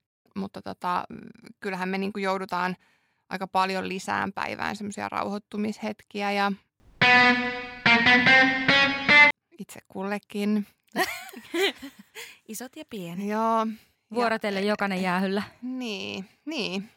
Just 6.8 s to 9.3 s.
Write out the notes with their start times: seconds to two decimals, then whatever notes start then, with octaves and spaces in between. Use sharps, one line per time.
7.03 B3
7.87 A#3
8.07 B3
8.27 C4
8.70 C#4
9.10 D4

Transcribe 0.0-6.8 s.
Mutta tota, kyllähän me niin kuin joudutaan aika paljon lisään päivään semmoisia rauhoittumishetkiä ja